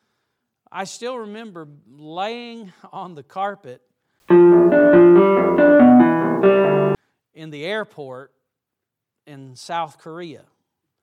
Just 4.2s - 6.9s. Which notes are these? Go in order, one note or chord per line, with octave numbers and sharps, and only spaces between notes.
F3
E2
D4
F3
G3
F2
D4
B2
E3
C2
G3
D2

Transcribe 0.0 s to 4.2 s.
I still remember laying on the carpet